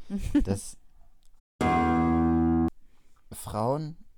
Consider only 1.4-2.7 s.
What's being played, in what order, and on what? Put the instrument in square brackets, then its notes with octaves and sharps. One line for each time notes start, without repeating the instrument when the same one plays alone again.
[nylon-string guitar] E2